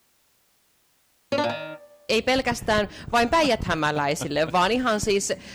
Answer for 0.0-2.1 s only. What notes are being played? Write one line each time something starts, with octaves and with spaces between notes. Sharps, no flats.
C#4
D4
A#2
D#3